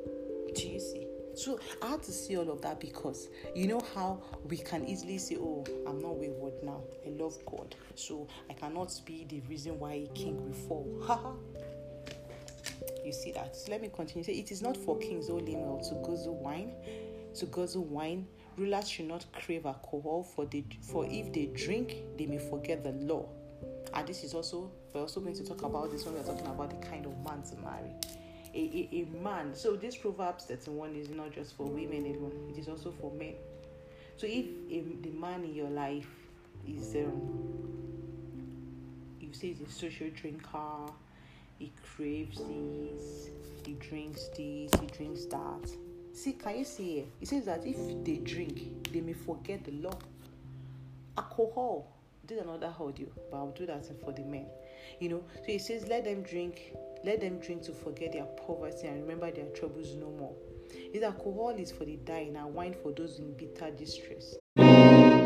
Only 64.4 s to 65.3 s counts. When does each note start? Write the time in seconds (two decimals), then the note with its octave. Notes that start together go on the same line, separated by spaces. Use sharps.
64.58 B1 C3 D#4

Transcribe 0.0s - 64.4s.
Do you see? So I had to see all of that because you know how we can easily say, Oh, I'm not wayward now. I love God. So I cannot be the reason why king will fall. Haha. you see that? So let me continue. Say it is not for kings only to guzzle wine, to guzzle wine. Rulers should not crave alcohol, for they, for if they drink, they may forget the law and this is also we're also going to talk about this when we're talking about the kind of man to marry. A, a, a man. So this proverbs 31 is not just for women alone. It is also for men. So if a, the man in your life is um you say he's a social drinker he craves this he drinks this he drinks that. See can you see it says that if they drink they may forget the law. Alcohol did another audio, but I'll do that for the men. You know, so he says, let them drink, let them drink to forget their poverty and remember their troubles no more. His alcohol is for the dying and wine for those in bitter distress.